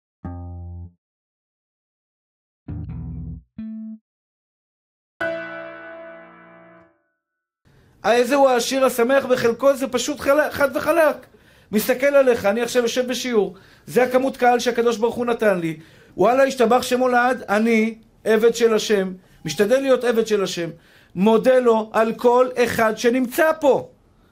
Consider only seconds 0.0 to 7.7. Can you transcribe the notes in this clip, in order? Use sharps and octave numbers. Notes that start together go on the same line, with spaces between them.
F2
E2 A2 D#3 D4
B1 E2 B2 D#3
A3
A#1 E4 E5 F#6 G6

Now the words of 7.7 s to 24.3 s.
איזה הוא העשיר השמח בחלקו? זה פשוט חד וחלק. מסתכל עליך, אני עכשיו יושב בשיעור, זה הכמות קהל שהקדוש ברוך הוא נתן לי. וואלה, השתבח שמו לעד, אני עבד של השם, משתדל להיות עבד של השם, מודה לו על כל אחד שנמצא פה.